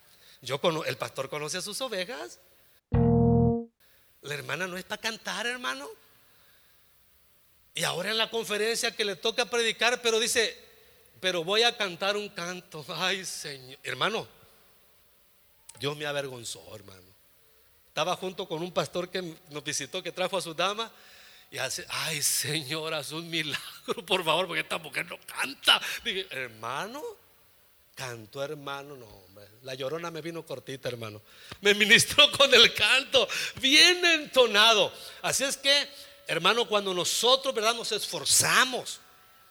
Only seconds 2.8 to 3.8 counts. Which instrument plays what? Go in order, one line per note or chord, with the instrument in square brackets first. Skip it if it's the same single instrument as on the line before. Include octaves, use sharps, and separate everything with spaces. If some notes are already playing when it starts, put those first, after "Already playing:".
[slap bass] E1 [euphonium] A#3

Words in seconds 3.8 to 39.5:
La hermana no es para cantar, hermano. Y ahora en la conferencia que le toca predicar, pero dice, pero voy a cantar un canto. Ay, Señor. Hermano, Dios me avergonzó, hermano. Estaba junto con un pastor que nos visitó, que trajo a su dama. Y hace, ay Señor, haz un milagro, por favor, porque esta mujer no canta. Dije, hermano, cantó hermano, no, hombre. La llorona me vino cortita, hermano. Me ministró con el canto, bien entonado. Así es que, hermano, cuando nosotros, ¿verdad? Nos esforzamos